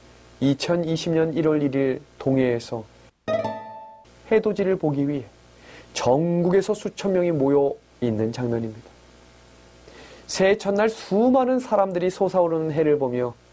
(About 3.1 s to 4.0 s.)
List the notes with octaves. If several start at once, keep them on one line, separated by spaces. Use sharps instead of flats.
D#5
E5
D5
A5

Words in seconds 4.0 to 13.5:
해돋이를 보기 위해 전국에서 수천 명이 모여 있는 장면입니다. 새해 첫날 수많은 사람들이 솟아오르는 해를 보며